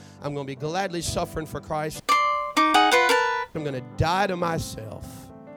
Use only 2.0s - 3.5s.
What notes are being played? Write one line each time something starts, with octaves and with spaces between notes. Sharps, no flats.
D5 C6
D#4 D6
D#4 G#4 F#5
F4 B4 F#5
A#4 B4 A5